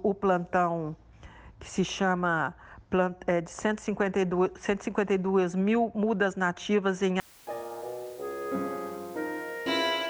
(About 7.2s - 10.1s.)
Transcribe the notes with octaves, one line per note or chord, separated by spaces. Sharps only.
A#2 D5 D#5 G#5
B2
C#2 G#4
G2 F3 C#4
D#4 A#4
E2 C#4 E4 F4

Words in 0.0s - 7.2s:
o plantão que se chama de 152, 152 mil mudas nativas em